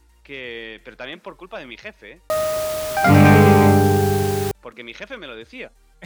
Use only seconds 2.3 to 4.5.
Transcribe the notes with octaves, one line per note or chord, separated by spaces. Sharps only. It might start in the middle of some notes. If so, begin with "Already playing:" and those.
Already playing: D#5
G5
G2 D3 G#3 F5
G5
G5
G#4
G4